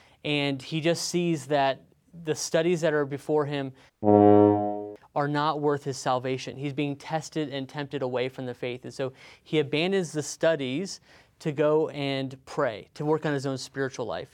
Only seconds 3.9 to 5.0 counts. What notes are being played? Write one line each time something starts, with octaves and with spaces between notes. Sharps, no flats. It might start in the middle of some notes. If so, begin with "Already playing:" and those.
G#2